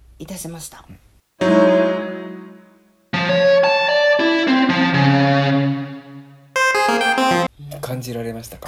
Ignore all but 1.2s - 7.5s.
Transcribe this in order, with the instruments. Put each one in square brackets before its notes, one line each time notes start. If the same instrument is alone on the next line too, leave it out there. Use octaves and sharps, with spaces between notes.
[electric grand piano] F#3 D#4 [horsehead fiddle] G#3 E4 [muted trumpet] C#5
[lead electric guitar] F3
C#5
A5
D5
E4
C4
F3
C#3
[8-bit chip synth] C5
G#4
A#3
G5
C4
F3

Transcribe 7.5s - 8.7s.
感じられましたか？